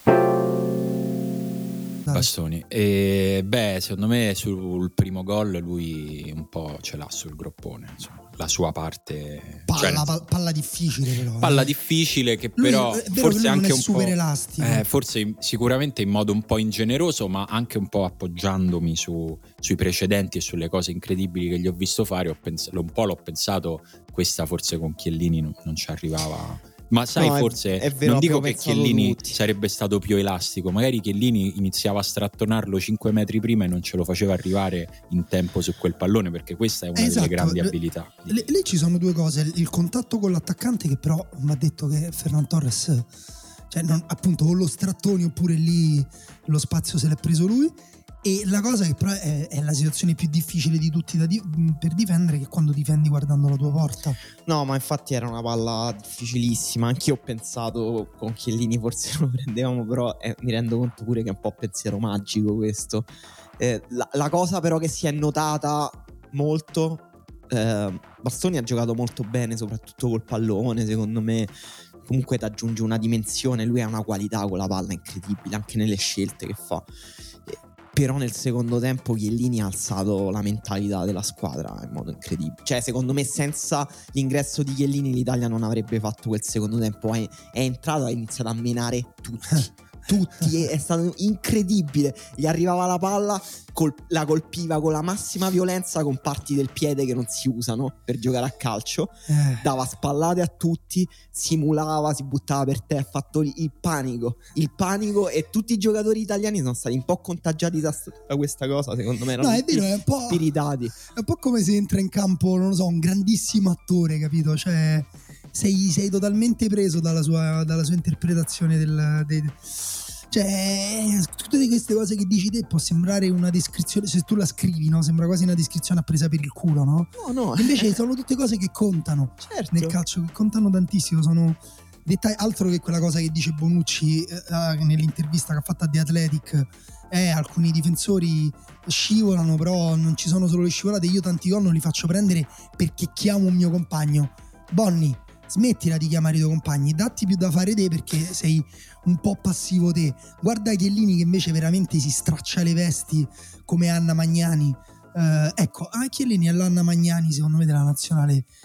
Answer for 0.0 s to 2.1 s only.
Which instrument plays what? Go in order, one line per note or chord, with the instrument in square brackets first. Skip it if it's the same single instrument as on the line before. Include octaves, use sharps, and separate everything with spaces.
[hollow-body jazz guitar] C3 F#3 A3 C4 F4 G4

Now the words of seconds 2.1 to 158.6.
Di Bastoni. E, beh, secondo me sul primo gol lui un po' ce l'ha sul groppone, insomma la sua parte palla, cioè, palla difficile però palla eh. difficile che lui, però forse anche un super po' elastico eh, forse sicuramente in modo un po' ingeneroso ma anche un po' appoggiandomi su, sui precedenti e sulle cose incredibili che gli ho visto fare pens- un po' l'ho pensato questa forse con Chiellini non, non ci arrivava ma sai, no, forse è, è vero, non dico che Chiellini tutti. sarebbe stato più elastico, magari Chiellini iniziava a strattonarlo 5 metri prima e non ce lo faceva arrivare in tempo su quel pallone, perché questa è una esatto. delle grandi abilità. lì ci sono due cose: il contatto con l'attaccante, che però mi ha detto che Ferran Torres cioè non, appunto o lo strattoni oppure lì lo spazio se l'è preso lui. E la cosa che però è, è la situazione più difficile di tutti di, per difendere che quando difendi guardando la tua porta. No, ma infatti era una palla difficilissima. Anch'io ho pensato con Chiellini forse lo prendevamo, però eh, mi rendo conto pure che è un po' pensiero magico questo. Eh, la, la, cosa però che si è notata molto, eh, Bastoni ha giocato molto bene, soprattutto col pallone, secondo me comunque ti aggiunge una dimensione, lui ha una qualità con la palla incredibile, anche nelle scelte che fa. Però nel secondo tempo Chiellini ha alzato la mentalità della squadra in modo incredibile. Cioè, secondo me, senza l'ingresso di Chiellini l'Italia non avrebbe fatto quel secondo tempo. È, è entrato e ha iniziato a menare tutti. tutti, è stato incredibile. Gli arrivava la palla, col- la colpiva con la massima violenza con parti del piede che non si usano per giocare a calcio. Eh. Dava spallate a tutti, simulava, si buttava per te, ha fatto il panico. Il panico e tutti i giocatori italiani sono stati un po' contagiati da, da questa cosa, secondo me. No, è vero, è un po'... Spiritati. È un po' come se entra in campo, non lo so, un grandissimo attore, capito? Cioè sei, sei totalmente preso dalla sua, dalla sua interpretazione del, del cioè, tutte queste cose che dici te può sembrare una descrizione, se tu la scrivi, no? Sembra quasi una descrizione presa per il culo, no? No, no. Invece sono tutte cose che contano certo. nel calcio, che contano tantissimo, sono dettagli, altro che quella cosa che dice Bonucci eh, eh nell'intervista che ha fatto a The Athletic. Eh, alcuni difensori scivolano, però non ci sono solo le scivolate. Io tanti gol non li faccio prendere perché chiamo un mio compagno. Bonni, smettila di chiamare i tuoi compagni, datti più da fare te perché sei un po' passivo te. Guarda Chiellini che invece veramente si straccia le vesti come Anna Magnani. Uh, ecco, a Chiellini è l'Anna Magnani secondo me della nazionale